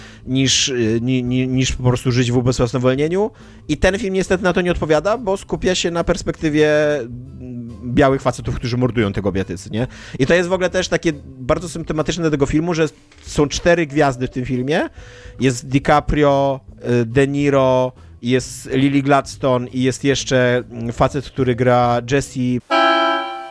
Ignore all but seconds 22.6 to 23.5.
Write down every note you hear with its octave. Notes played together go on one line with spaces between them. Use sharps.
C#4 E4 F4 G5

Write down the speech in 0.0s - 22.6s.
niż, ni, ni, niż po prostu żyć w ubezwłasnowolnieniu? I ten film niestety na to nie odpowiada, bo skupia się na perspektywie białych facetów, którzy mordują te kobiety, nie? I to jest w ogóle też takie bardzo symptomatyczne tego filmu, że są cztery gwiazdy w tym filmie. Jest DiCaprio, y, De Niro, jest Lily Gladstone i jest jeszcze facet, który gra Jesse